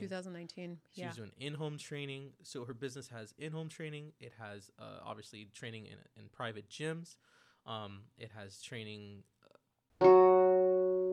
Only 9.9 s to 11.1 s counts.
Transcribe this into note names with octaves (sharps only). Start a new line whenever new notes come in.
F#3 F#4